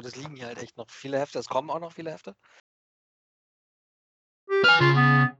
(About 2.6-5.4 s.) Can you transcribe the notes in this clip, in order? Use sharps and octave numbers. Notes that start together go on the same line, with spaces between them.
G4
B4 G#5 F6
C#3 F4
B3